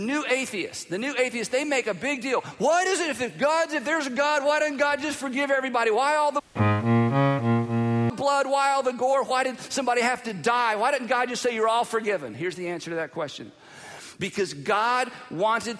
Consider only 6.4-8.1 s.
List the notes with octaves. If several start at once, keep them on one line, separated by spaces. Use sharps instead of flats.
G#2
A#2
C#3
A#2
A#2